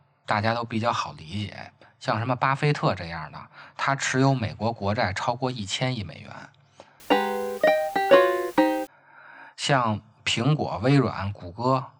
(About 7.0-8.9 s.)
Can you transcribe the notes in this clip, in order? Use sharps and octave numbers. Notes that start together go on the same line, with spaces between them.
G#3 G4 B4 F#5 A#5
D#5 G5
G4
F4 F#4 B4 C#5
D#4 G4 C5